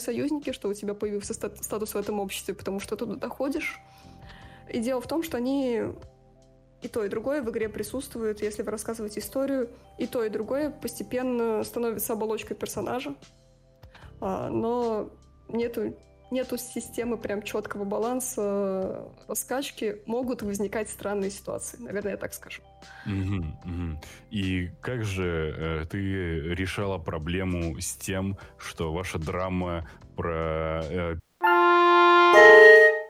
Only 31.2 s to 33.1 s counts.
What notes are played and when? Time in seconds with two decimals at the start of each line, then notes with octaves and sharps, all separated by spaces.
31.44 F4 A5 F6
32.33 G#4 A4 D#5